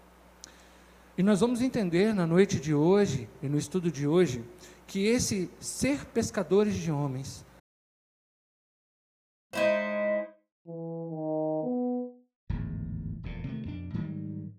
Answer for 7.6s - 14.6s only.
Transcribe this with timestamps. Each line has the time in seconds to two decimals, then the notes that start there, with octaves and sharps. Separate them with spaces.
9.53 G#3 D#4 E4 C5
10.67 E3
11.10 D#3
11.63 B3
12.50 D1 G#1 E2 G#2
13.23 E1 F2 A#2
13.44 C3 D#3 A3
13.65 F2 B2 D4
13.94 G#2 D#3 F#3 G3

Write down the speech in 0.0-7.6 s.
E nós vamos entender na noite de hoje e no estudo de hoje que esse ser pescadores de homens